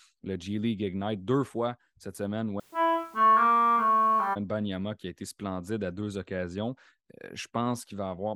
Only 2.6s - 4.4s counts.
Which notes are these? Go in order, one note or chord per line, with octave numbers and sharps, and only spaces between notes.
E4
A3
A#3
A3
G3